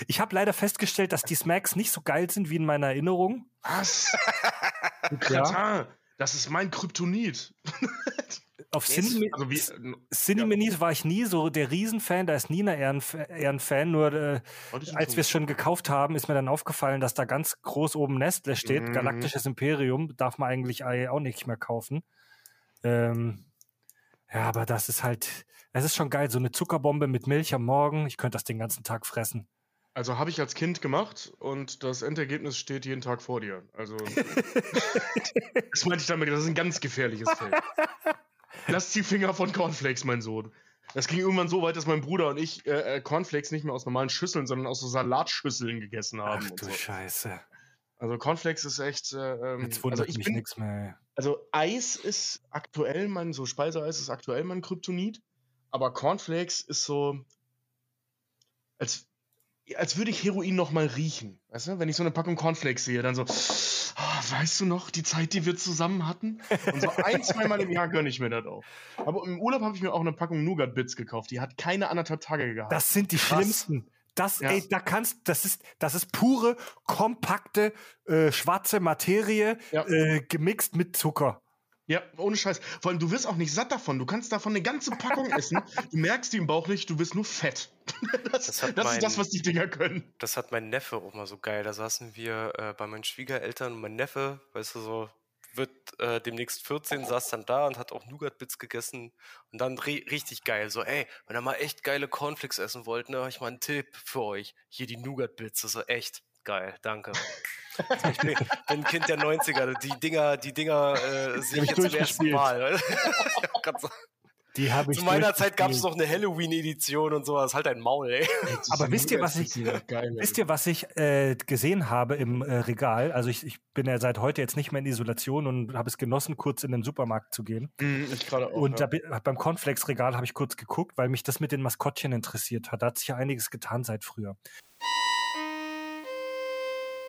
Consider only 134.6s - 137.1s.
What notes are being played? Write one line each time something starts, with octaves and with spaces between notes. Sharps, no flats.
A#5 B5
D#4
C5